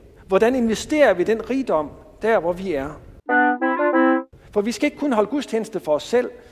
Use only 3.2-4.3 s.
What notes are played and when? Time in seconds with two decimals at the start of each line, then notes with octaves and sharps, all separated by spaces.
3.29 B3 D4
3.61 C4 E4
3.77 D4 F4
3.93 C4 E4